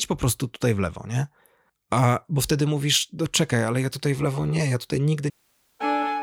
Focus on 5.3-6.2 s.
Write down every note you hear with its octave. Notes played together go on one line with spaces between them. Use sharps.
D4 A4 G#5